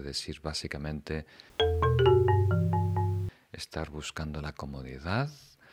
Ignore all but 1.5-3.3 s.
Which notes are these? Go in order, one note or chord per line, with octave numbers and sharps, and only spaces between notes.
E2 A4
B2 A4
G4
G2 F#4
G2
E3
G2
G2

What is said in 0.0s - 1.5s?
decir básicamente